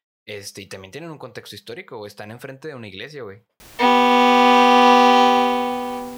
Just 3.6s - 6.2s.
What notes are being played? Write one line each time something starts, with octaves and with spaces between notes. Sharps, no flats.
B3 G4